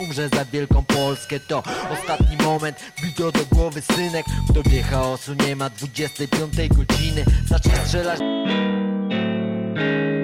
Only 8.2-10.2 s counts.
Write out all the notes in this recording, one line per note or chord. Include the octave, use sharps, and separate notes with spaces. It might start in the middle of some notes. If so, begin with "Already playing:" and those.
Already playing: A3 C#4 E4 A4
G3 A#3 D#4 G4 B4
A2 F#3 A3 C4
D#3 G#3 C#4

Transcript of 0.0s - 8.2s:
umrze za wielką Polskę. To ostatni moment, wbij to do głowy synek. W dobie chaosu nie ma 25 godziny. Zacznij strzelać